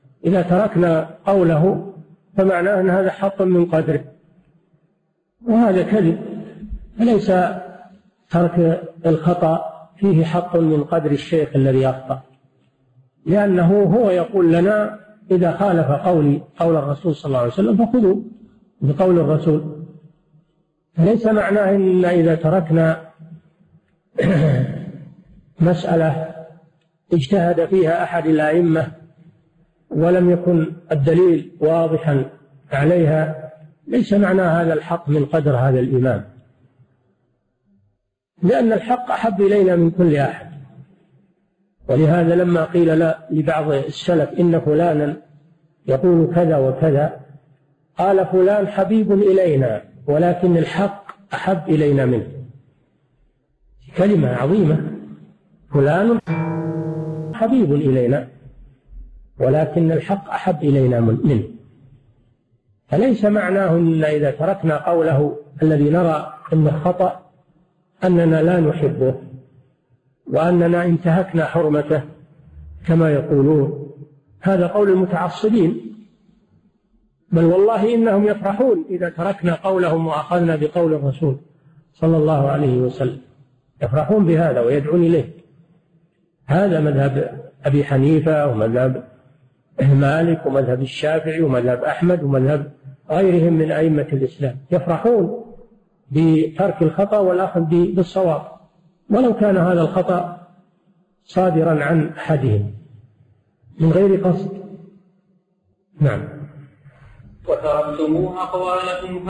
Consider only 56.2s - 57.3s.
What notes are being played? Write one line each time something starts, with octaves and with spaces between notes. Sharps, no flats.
D#1 A1 D#3 E3 E4 D7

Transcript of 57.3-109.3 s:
حبيب إلينا ولكن الحق أحب إلينا منه. فليس معناه أن إذا تركنا قوله الذي نرى أنه خطأ أننا لا نحبه وأننا انتهكنا حرمته كما يقولون. هذا قول المتعصبين. بل والله إنهم يفرحون إذا تركنا قولهم وأخذنا بقول الرسول صلى الله عليه وسلم. يفرحون بهذا ويدعون إليه. هذا مذهب أبي حنيفة ومذهب مالك ومذهب الشافعي ومذهب أحمد ومذهب غيرهم من أئمة الإسلام يفرحون بترك الخطأ والأخذ بالصواب. ولو كان هذا الخطأ صادرا عن أحدهم. من غير قصد. نعم. وتركتم أقوالكم